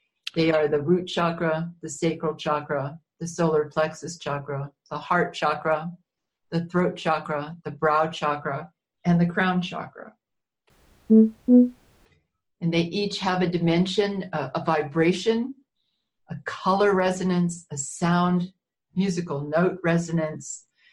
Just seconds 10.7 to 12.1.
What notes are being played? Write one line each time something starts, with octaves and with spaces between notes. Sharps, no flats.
A3
B3